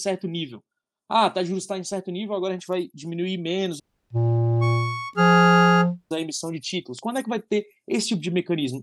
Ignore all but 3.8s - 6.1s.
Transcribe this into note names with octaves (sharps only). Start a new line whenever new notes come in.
A#2
C#6
F3 G#4 F6